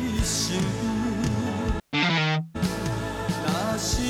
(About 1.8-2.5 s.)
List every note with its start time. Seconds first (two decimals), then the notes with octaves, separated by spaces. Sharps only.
1.93 D3
2.02 F3
2.09 E3
2.17 D#3